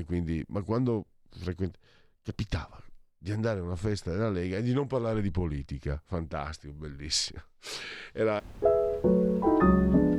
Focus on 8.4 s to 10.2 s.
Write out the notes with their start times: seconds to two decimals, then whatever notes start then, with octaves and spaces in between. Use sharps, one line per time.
8.62 G#4 B4 E5
9.04 F#3 A3 B4
9.42 D#4 E4 F#4 A4 G5 B5
9.60 C#2 F#3 D#6 A6
9.93 F3 G#3 B3 D4